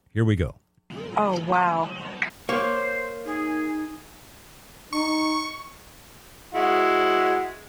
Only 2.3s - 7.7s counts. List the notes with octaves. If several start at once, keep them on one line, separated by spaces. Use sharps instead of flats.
A#3 C5 C#5
D#4 G#4
D#4 C#6
G#3 E4 F#4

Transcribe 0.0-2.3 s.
Here we go. Oh, wow.